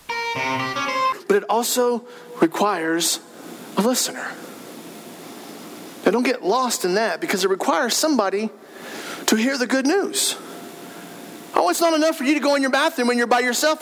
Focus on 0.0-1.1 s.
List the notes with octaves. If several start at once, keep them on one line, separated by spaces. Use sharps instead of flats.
A#4
C3
G4
C#4
C5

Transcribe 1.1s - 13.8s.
but it also requires a listener. Now, don't get lost in that because it requires somebody to hear the good news. Oh, it's not enough for you to go in your bathroom when you're by yourself